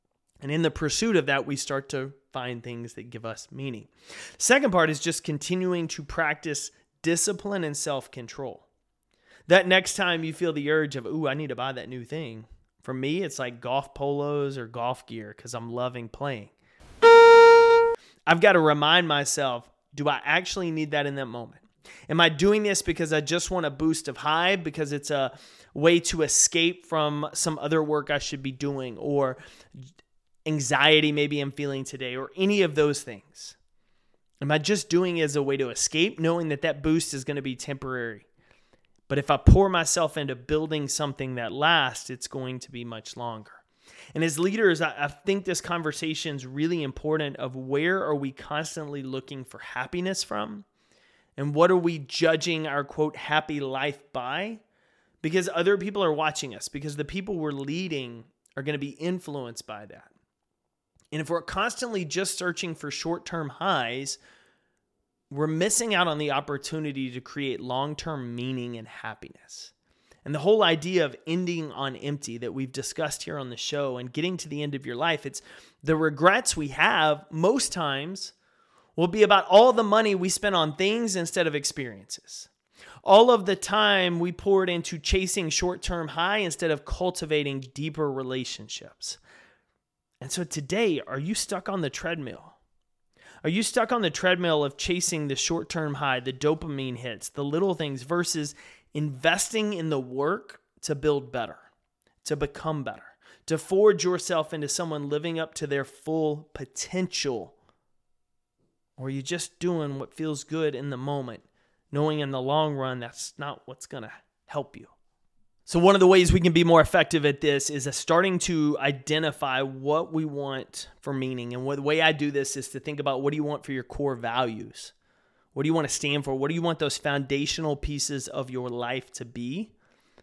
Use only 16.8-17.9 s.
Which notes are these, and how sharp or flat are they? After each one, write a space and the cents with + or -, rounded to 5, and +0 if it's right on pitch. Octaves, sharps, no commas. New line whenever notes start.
A#4 -10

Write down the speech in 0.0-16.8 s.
And in the pursuit of that, we start to find things that give us meaning. Second part is just continuing to practice discipline and self control. That next time you feel the urge of, ooh, I need to buy that new thing, For me, it's like golf polos or golf gear because I'm loving playing.